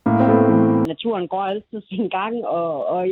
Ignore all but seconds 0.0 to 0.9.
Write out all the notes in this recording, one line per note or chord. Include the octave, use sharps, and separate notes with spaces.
A2 A#3
C4
A3 B3
E3 A3